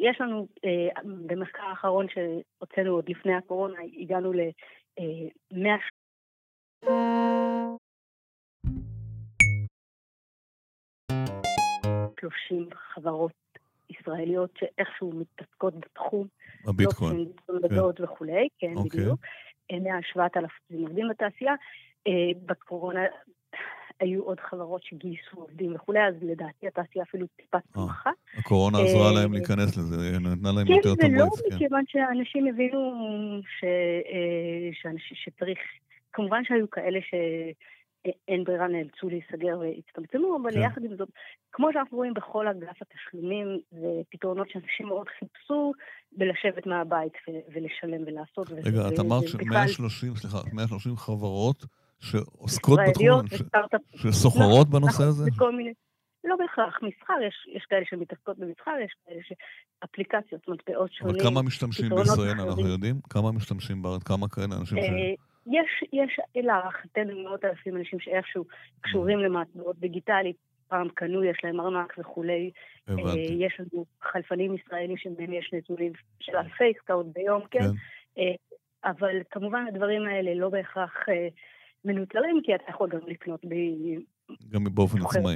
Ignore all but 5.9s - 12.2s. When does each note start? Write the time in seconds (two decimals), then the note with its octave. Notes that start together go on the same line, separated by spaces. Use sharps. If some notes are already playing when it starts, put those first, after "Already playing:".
6.87 A#3 C5
8.64 B2 C4
8.76 A1
9.40 G#2 C#7
11.10 C3
11.26 G2
11.44 F5
11.58 G#5
11.84 G#2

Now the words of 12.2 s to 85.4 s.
אה, חברות ישראליות שאיכשהו מתעסקות בתחום. הביטקוין. לא כן. וכולי, כן, אוקיי. בדיוק. 107,000 עובדים בתעשייה. אה, בקורונה היו עוד חברות שגייסו עובדים וכולי, אז לדעתי התעשייה אפילו טיפה צמחה. הקורונה עזרה להם להיכנס לזה, נתנה להם יותר תמריץ. כן, ולא מכיוון שאנשים הבינו שצריך, כמובן שהיו כאלה שאין ברירה נאלצו להיסגר והצטמצמו, אבל כן. יחד עם זאת, כמו שאנחנו רואים בכל אגף התשלומים, זה פתרונות שאנשים מאוד חיפשו בלשבת מהבית ולשלם ולעשות. רגע, את אמרת ש-130, סליחה, 130 חברות שעוסקות בתחום, שסוחרות לא, בנושא הזה? לא בהכרח, מסחר, יש, יש כאלה שמתעסקות במסחר, יש כאלה שאפליקציות, מטבעות שונים. אבל כמה משתמשים בישראל, אנחנו יודעים? כמה משתמשים בארץ? כמה כאלה אנשים ש... אה, יש, יש להערכתנו מאות אלפים אנשים שאיכשהו קשורים למטבעות דיגיטלית, פעם קנו, יש להם ארנק וכולי. הבנתי. אה, יש לנו חלפנים ישראלים שבהם יש נתונים של אלפי עסקאות ביום, כן? כן. אה, אבל כמובן הדברים האלה לא בהכרח מנוצרים, כי אתה יכול גם לקנות ב... גם באופן עצמאי.